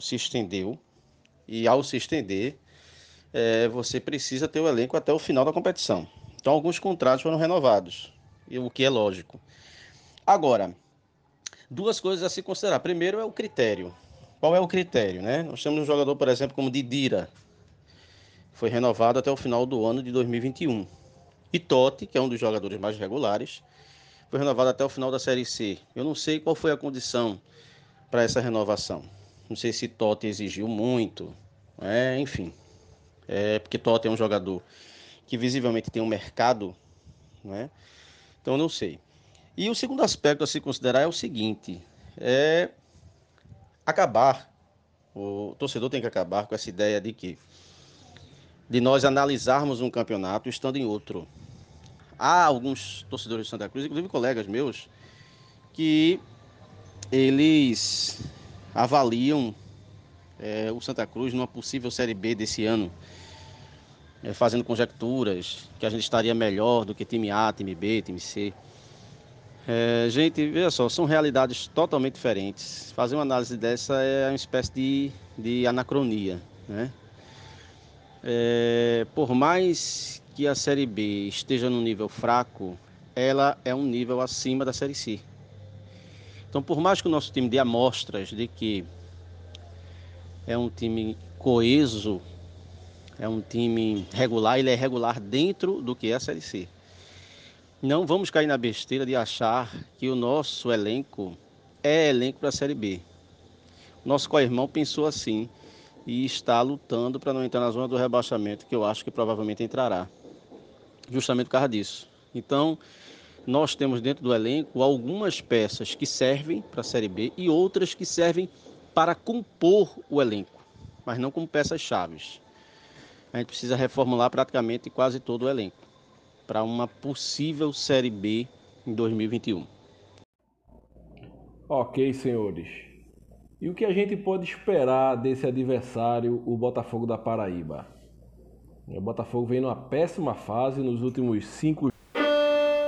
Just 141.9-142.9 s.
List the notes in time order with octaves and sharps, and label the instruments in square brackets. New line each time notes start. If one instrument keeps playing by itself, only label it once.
[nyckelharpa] D4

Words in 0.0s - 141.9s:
se estendeu, e ao se estender, é, você precisa ter o elenco até o final da competição. Então, alguns contratos foram renovados, o que é lógico. Agora, duas coisas a se considerar. Primeiro é o critério. Qual é o critério, né? Nós temos um jogador, por exemplo, como Didira, foi renovado até o final do ano de 2021. E Totti, que é um dos jogadores mais regulares, foi renovado até o final da Série C. Eu não sei qual foi a condição para essa renovação. Não sei se Totti exigiu muito, é, enfim. É porque Totti é um jogador que visivelmente tem um mercado, né? Então não sei. E o segundo aspecto a se considerar é o seguinte: é acabar. O torcedor tem que acabar com essa ideia de que de nós analisarmos um campeonato estando em outro. Há alguns torcedores de Santa Cruz, inclusive colegas meus, que eles avaliam é, o Santa Cruz numa possível Série B desse ano, é, fazendo conjecturas que a gente estaria melhor do que time A, time B, time C. É, gente, veja só, são realidades totalmente diferentes. Fazer uma análise dessa é uma espécie de, de anacronia. Né? É, por mais que a Série B esteja num nível fraco, ela é um nível acima da Série C. Então, por mais que o nosso time dê amostras de que é um time coeso, é um time regular, ele é regular dentro do que é a Série C. Não vamos cair na besteira de achar que o nosso elenco é elenco para a Série B. Nosso co-irmão pensou assim e está lutando para não entrar na zona do rebaixamento, que eu acho que provavelmente entrará, justamente por causa disso. Então, nós temos dentro do elenco algumas peças que servem para a Série B e outras que servem para compor o elenco, mas não como peças chaves. A gente precisa reformular praticamente quase todo o elenco para uma possível Série B em 2021. Ok, senhores. E o que a gente pode esperar desse adversário, o Botafogo da Paraíba? O Botafogo vem numa péssima fase nos últimos cinco